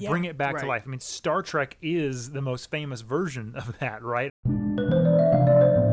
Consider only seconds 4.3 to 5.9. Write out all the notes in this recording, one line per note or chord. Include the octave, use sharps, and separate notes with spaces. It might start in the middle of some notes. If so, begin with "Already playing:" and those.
B2 G#3 D4
B4
E3 B3 D4 C5
D5
E5
C3 F3 A3 D4 F5
D5
C5
A2 F3 B3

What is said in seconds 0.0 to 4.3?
Yeah, bring it back right. to life. I mean, Star Trek is the most famous version of that, right?